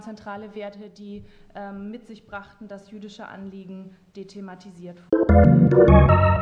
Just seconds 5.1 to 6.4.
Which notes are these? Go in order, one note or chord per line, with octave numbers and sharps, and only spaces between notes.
E4 A4 C5
E2 G#3 B4 D5 F5
C#3 E3 F#3 A#3
F4 F#4 A#4 B4 D5
D2 C#3 F#3 D#5 G#5 C#6
F#2 D#5 A#5 E6